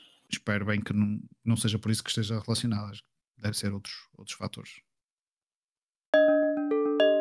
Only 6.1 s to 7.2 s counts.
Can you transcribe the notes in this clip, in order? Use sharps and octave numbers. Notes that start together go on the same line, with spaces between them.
D4 D#5
D4
D4
D4
A4
D4
G4 D#5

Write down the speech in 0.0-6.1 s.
espero bem que não, não seja por isso que esteja relacionado. Deve ser outros, outros fatores.